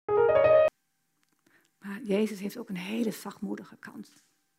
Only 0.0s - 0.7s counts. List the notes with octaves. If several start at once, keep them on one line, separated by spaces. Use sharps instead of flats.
G#4
A#4
D#5
C#5
D#5